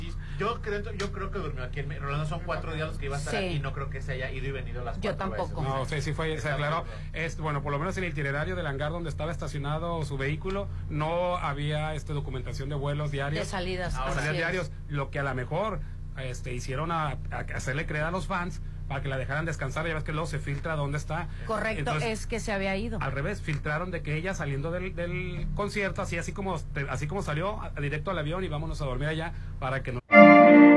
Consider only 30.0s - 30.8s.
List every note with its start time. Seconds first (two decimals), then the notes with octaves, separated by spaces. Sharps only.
30.11 F3 G#3 D4 D5 F5
30.40 F3 A#3 D4